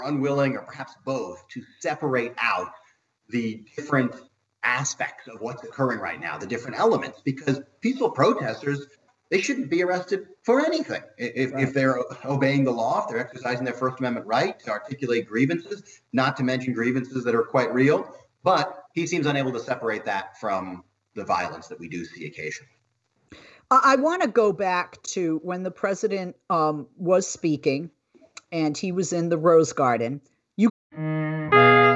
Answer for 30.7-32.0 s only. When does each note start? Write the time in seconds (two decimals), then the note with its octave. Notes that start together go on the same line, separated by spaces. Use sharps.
30.95 D#3
31.52 B2 G#4 F5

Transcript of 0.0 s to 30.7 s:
unwilling, or perhaps both, to separate out the different aspects of what's occurring right now, the different elements, because peaceful protesters they shouldn't be arrested for anything. If, right. if they're obeying the law, if they're exercising their First Amendment right to articulate grievances, not to mention grievances that are quite real. But he seems unable to separate that from the violence that we do see occasionally. I want to go back to when the president um, was speaking and he was in the Rose Garden. You